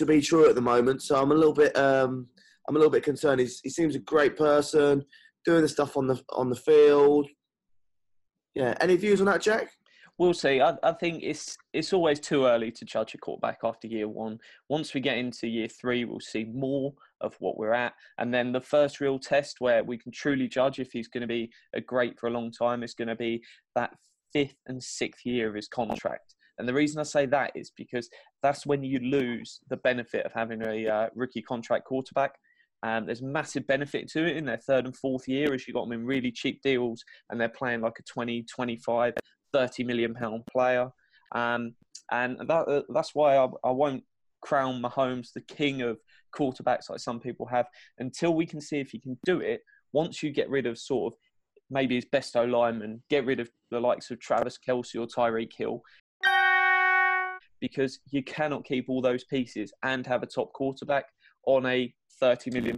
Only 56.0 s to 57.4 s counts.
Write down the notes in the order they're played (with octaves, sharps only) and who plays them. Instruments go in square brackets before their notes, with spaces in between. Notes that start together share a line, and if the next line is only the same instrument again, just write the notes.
[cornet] F#4 [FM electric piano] G5 G6 A#6